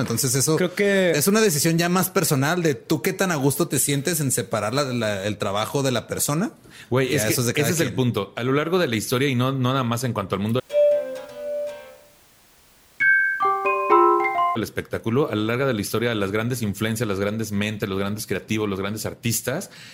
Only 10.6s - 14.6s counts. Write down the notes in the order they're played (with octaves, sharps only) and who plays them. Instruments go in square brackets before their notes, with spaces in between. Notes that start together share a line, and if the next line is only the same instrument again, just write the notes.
[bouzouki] B3 A#4 D5 E5
F3 C4 E4
A#3 B3 C#4 D#5
B3 D4
A3 A#3 C4
[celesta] G6 G#6 C#7
G4 G5 D6
G4 D5 C6 D#7
F4 G#4 G5 B5 C6 E6
G5 C7
F5 C6